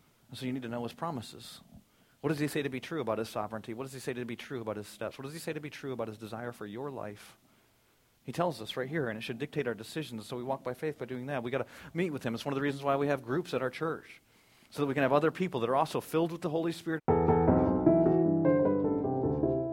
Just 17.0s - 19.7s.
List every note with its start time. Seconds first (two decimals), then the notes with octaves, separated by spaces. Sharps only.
17.08 E2 A4
17.28 E2 A4
17.48 B1 C4
17.67 B1
17.86 E3 E4
18.06 E3 F#4
18.25 G2
18.45 D3 C5
18.59 C5
18.65 G2 B4
18.84 A1 A4
19.04 C3 G4
19.23 D2 A4
19.42 C3 E4